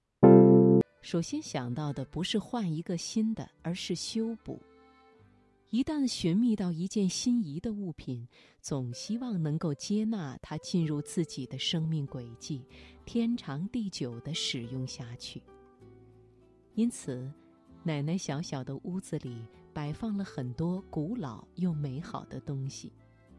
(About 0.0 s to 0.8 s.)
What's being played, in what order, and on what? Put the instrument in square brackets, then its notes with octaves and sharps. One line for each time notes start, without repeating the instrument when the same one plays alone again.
[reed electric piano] C3 G3 C4 F4 A4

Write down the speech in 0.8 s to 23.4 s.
首先想到的不是换一个新的，而是修补。一旦寻觅到一件心仪的物品，总希望能够接纳它进入自己的生命轨迹，天长地久的使用下去。因此，奶奶小小的屋子里摆放了很多古老又美好的东西，